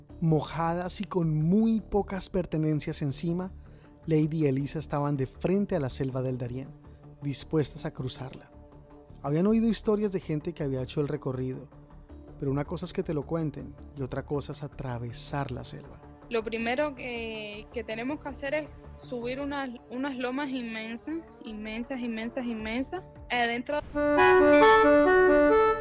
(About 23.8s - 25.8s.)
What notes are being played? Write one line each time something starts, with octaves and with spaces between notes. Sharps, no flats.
D4
F#4 G#5 B5
D4
D6
A4 A5 C#6
D4
F#4
D4
A4